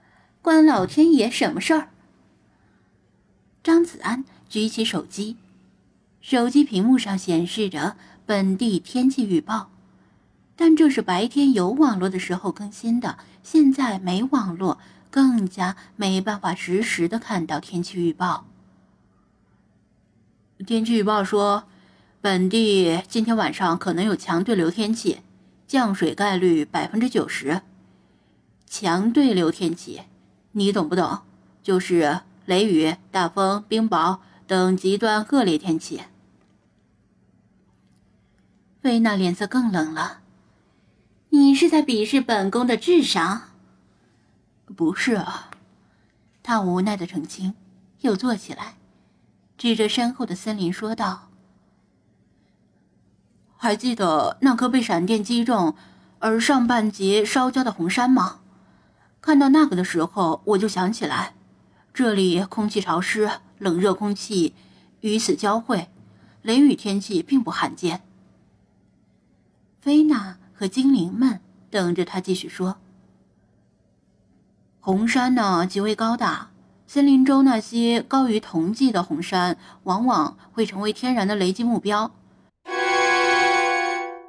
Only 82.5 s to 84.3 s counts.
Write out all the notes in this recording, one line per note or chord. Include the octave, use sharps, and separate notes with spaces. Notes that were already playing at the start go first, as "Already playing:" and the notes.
F4 F#4 B4 G5 G#6 C#7